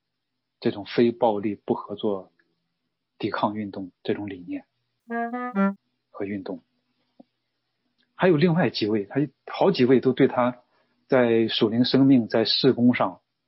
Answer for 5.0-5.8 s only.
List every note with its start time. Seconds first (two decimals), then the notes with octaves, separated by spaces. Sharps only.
5.09 A#3
5.31 B3
5.54 G3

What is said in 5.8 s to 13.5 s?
和运动，还有另外几位，他好几位都对他在属灵生命在事工上